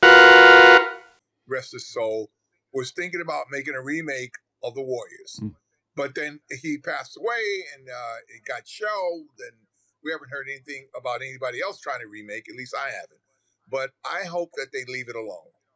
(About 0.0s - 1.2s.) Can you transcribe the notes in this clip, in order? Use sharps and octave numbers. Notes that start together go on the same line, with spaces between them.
F4 F#4 A#4 B4 F5 F#5